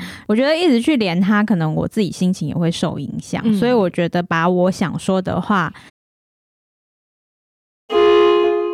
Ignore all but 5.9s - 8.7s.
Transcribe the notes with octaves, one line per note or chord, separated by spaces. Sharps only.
F4 G#4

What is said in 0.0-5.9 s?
我觉得一直去连他，可能我自己心情也会受影响。所以，我觉得把我想说的话